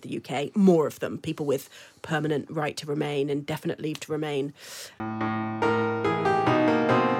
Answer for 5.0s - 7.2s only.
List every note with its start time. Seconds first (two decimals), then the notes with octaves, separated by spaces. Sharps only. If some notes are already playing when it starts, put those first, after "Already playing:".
Already playing: A2
5.21 A2
5.62 A2 A#4
6.04 E3 G#4
6.25 G4
6.46 B2 D#4
6.68 A#3
6.89 B2 C4